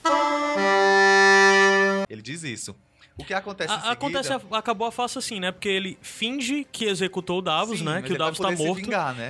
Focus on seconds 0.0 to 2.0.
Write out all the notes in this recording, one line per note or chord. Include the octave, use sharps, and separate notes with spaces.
E4
D4
G3